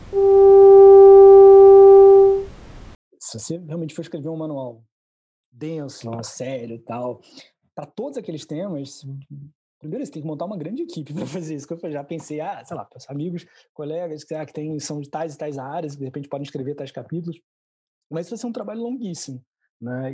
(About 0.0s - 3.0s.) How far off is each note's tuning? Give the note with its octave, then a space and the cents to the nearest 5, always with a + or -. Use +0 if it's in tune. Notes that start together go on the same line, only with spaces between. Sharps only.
G4 +0